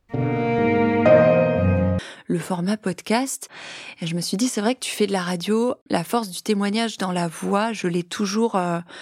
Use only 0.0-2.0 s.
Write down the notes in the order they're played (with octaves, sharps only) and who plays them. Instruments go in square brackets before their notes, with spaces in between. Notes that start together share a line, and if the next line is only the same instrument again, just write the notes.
[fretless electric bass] B2 D3 [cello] A#3
[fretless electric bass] G#2
[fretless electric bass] B2 E3 B3 [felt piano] C5 D#5
[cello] F#2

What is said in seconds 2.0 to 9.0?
le format podcast. Et je me suis dit, c'est vrai que tu fais de la radio, la force du témoignage dans la voix, je l'ai toujours